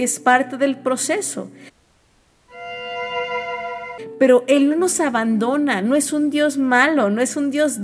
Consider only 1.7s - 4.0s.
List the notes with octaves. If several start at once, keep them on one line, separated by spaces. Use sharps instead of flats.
B4 F5